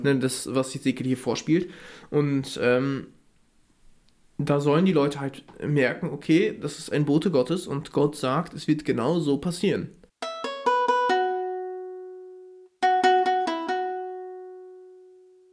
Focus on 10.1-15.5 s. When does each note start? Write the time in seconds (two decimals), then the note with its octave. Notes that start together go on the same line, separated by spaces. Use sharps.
10.22 E5
10.44 C#5
10.66 B4
10.88 B4
11.09 F#4
12.83 F#4
13.04 F#4
13.26 F#4
13.47 E4
13.68 F#4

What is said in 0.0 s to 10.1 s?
Ne, das, was Ezekiel hier vorspielt. Und ähm, da sollen die Leute halt merken, okay, das ist ein Bote Gottes und Gott sagt, es wird genau so passieren.